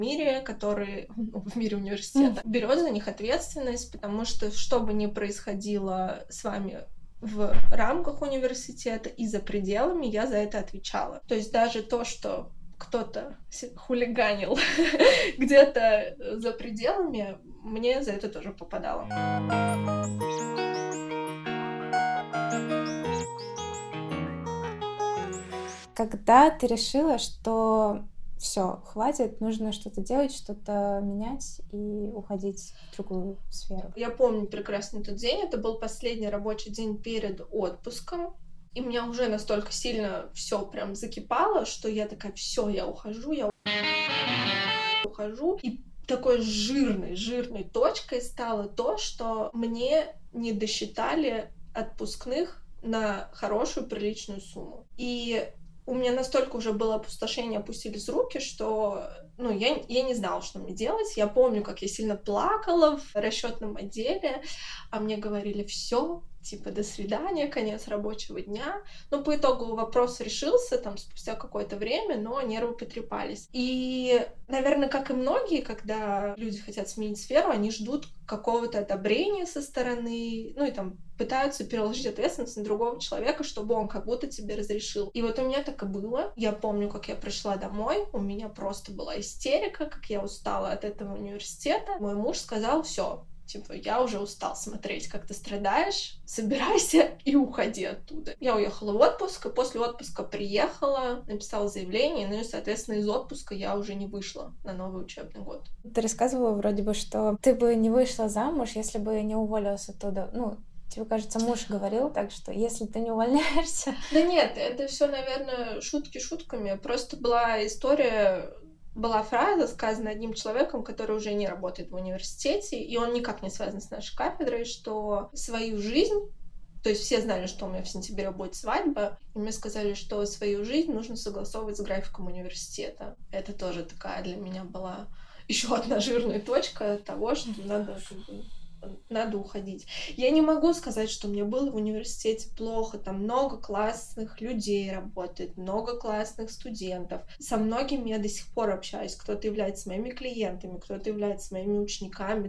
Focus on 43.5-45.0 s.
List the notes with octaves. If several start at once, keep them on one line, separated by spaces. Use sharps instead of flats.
G#3
D#4
C#4 A4
A#2 B3
G3
A4